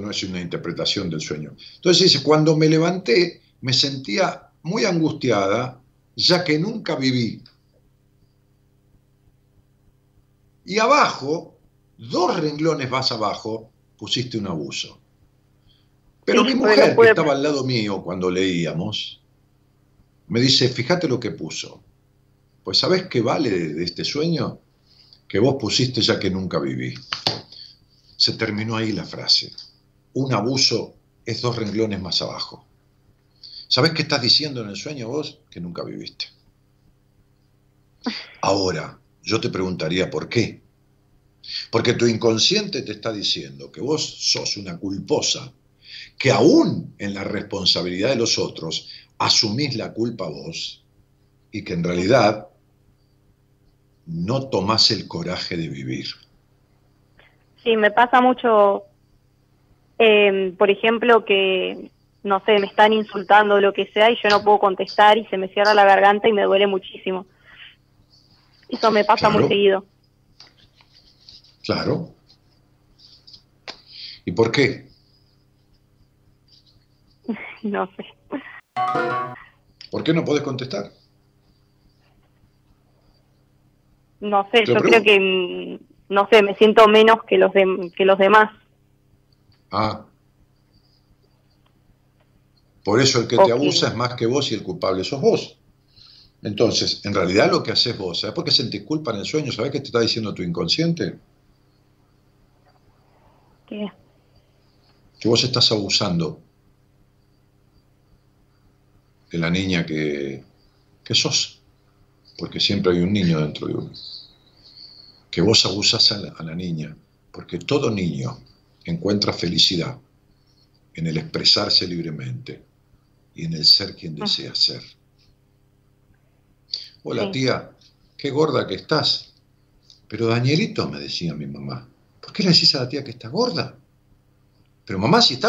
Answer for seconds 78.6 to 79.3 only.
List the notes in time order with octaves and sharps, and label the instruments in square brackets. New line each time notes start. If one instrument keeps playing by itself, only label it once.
[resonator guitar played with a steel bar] B2 [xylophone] F#5
[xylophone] D#6
[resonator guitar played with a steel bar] A#3 F4 B4 [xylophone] F6
[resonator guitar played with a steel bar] B2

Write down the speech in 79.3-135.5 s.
¿Por qué no podés contestar? No sé, yo pregunto. creo que, mm, no sé, me siento menos que los, de- que los demás. Ah. Por eso el que te abusa es más que vos y el culpable sos vos. Entonces, en realidad lo que haces vos, ¿sabes por qué sentís culpa en el sueño? ¿Sabes qué te está diciendo tu inconsciente? Que, Que vos estás abusando de la niña que, que sos. Porque siempre hay un niño dentro de uno. Que vos abusás a la, a la niña. Porque todo niño encuentra felicidad en el expresarse libremente y en el ser quien desea ser. Hola Sí. tía, qué gorda que estás. Pero Danielito, me decía mi mamá, ¿por qué le decís a la tía que está gorda? Pero mamá, si está